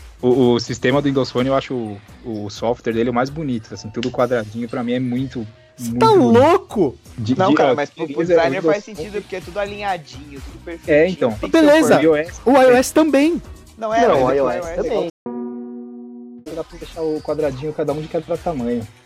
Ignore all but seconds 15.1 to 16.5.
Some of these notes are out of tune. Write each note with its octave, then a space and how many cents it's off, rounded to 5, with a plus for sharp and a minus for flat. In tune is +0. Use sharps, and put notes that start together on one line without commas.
B3 -45 F#4 +0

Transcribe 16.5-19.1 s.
Você dá pra deixar o quadradinho, cada um de cada tamanho.